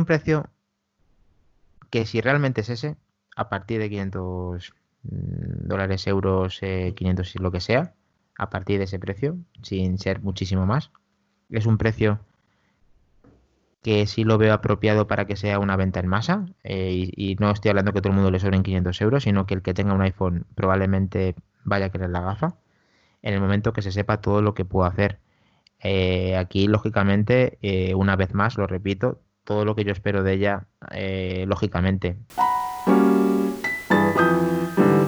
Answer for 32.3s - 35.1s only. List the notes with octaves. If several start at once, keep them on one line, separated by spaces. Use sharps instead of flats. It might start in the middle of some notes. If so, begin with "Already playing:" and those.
F#5 A#5 B5
G3 A#3 C#4 F#4
B6
G2 E3 G#4 A6
F2 E3 D#6 G6
G#2 D3 E3 G3